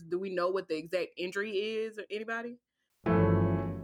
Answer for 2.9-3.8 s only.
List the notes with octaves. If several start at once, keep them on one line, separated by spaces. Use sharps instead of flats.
G1 F#2 E3 F3 A3 C#4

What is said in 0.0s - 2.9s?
Do we know what the exact injury is or anybody?